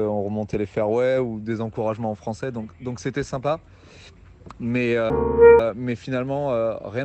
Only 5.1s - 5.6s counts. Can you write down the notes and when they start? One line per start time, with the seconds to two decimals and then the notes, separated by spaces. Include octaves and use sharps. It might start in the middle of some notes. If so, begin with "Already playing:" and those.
Already playing: D2 C3 A#3
5.36 A#4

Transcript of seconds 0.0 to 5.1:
on remontait les fairways ou des encouragements en français. Donc c'était sympa. Mais,